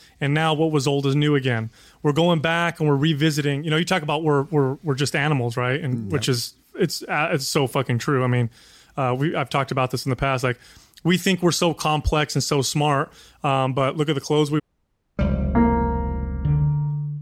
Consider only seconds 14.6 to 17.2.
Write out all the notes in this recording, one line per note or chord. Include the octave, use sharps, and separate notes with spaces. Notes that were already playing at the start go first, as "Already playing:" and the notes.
F1 C#2 G3
A#3
D3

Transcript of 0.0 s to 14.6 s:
and now what was old is new again. We're going back and we're revisiting. You know, you talk about we're we're we're just animals, right? And which is it's uh, it's so fucking true. I mean, uh, we I've talked about this in the past, like we think we're so complex and so smart, um, but look at the clothes we